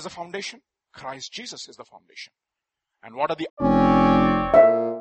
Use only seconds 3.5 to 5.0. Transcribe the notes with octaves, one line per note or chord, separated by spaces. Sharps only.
F1 C4 C#4 C#5 D5
A#2 C5 E5